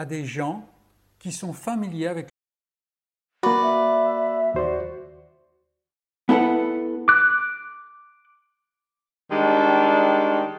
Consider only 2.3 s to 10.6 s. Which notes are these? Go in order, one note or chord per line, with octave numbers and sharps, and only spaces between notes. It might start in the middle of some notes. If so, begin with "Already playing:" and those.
A#3 F#4 B4 D5
E5
D#2 F#4 C5 D5
B3 E4 A4 B4 F#5
D6 F#6
D#3 G3 G#3 D4